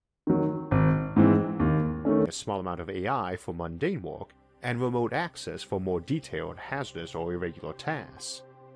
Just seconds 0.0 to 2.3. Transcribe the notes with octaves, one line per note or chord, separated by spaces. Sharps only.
D#3 F#3
G#1
G#2 E3 C4
D#2
D#3 A3 C#4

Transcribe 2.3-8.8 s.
a small amount of AI for mundane work and remote access for more detailed, hazardous, or irregular tasks